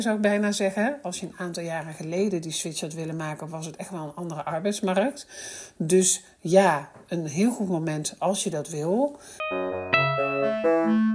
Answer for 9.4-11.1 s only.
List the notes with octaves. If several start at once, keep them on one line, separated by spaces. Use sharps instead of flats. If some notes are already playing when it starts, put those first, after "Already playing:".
Already playing: D#5
F#2
F#2
C#3 E5
C#3
A3
E3
A3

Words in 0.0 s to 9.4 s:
zou ik bijna zeggen. Als je een aantal jaren geleden die switch had willen maken, was het echt wel een andere arbeidsmarkt. Dus ja, een heel goed moment als je dat wil.